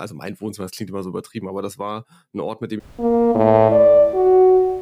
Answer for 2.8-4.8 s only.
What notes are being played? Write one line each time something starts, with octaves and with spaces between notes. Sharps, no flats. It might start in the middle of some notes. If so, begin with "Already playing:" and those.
A#3
A2
D5
F#4